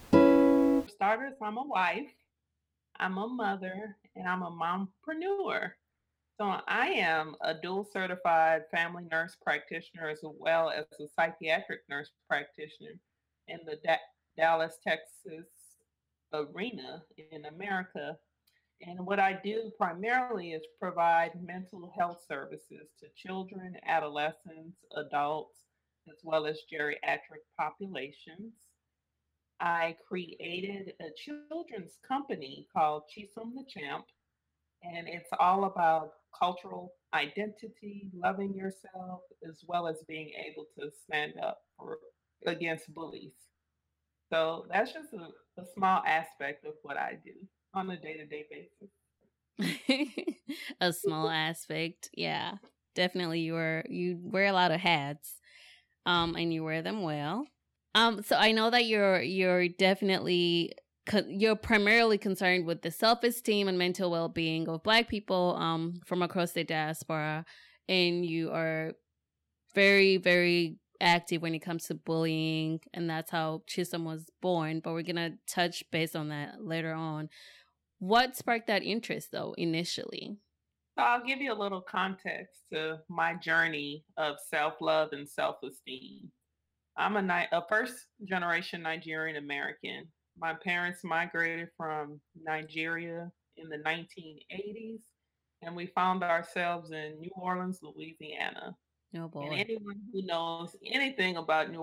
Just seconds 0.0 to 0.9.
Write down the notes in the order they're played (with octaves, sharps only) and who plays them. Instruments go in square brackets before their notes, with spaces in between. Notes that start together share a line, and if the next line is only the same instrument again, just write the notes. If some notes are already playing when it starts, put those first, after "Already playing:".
[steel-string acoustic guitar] C#4 E4 B4